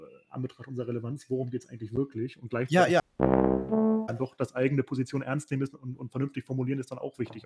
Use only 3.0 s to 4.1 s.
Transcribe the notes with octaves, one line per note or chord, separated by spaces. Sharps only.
C2
A3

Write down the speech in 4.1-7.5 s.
dann doch das eigene Position ernst nehmen und, und, vernünftig formulieren ist dann auch wichtig